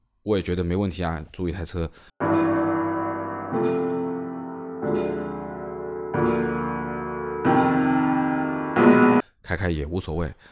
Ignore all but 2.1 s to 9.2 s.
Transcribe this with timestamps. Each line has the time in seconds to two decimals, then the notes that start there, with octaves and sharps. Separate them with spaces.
2.20 G#1 G2 E3
3.52 C3 F3 A3
4.82 D2 D3 F3 G#3
6.14 D2 D3 F3 A#3
7.45 F2 C3 D#3
8.76 B1 A#2 F3 G#3 B3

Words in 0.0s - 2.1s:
我也觉得没问题啊，租一台车